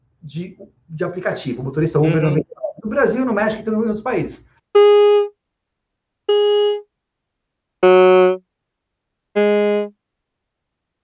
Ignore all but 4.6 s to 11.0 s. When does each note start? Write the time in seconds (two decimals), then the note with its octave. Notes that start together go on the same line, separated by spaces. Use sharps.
4.75 G#4
6.28 G#4
7.83 F#3
9.36 G#3